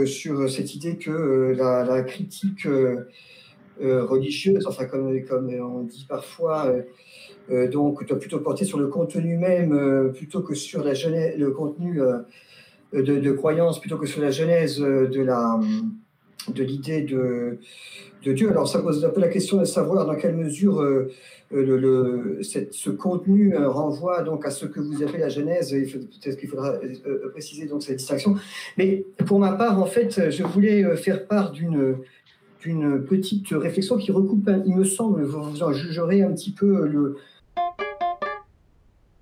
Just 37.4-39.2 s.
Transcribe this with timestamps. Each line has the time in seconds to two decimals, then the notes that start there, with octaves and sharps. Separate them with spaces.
37.57 F4
37.79 G#4 D5
38.01 F4
38.22 G#4 D5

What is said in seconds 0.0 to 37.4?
sur cette idée que la, critique religieuse, enfin comme, comme on dit parfois, donc doit plutôt porter sur le contenu même plutôt que sur la genèse, le contenu de, de, croyance plutôt que sur la genèse de la de l'idée de, de Dieu. Alors ça pose un peu la question de savoir dans quelle mesure euh, le, ce contenu euh, renvoie donc à ce que vous appelez la Genèse. Peut-être qu'il faudra euh, préciser donc cette distinction. Mais pour ma part, en fait, je voulais faire part d'une d'une petite réflexion qui recoupe, il me semble, vous en jugerez un petit peu le,